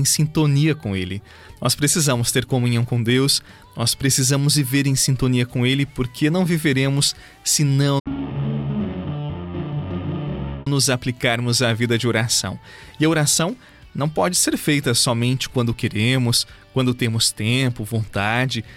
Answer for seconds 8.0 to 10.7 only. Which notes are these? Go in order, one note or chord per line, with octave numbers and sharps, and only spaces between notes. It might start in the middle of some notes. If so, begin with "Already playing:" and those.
D2 C#4
C#3
A3
D2
G#3
F2 F#3
D3
F2
D3 F3
D3
F#2
F3
D3
F3
C#2 F#3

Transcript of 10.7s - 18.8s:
nos aplicarmos à vida de oração. E a oração não pode ser feita somente quando queremos, quando temos tempo, vontade,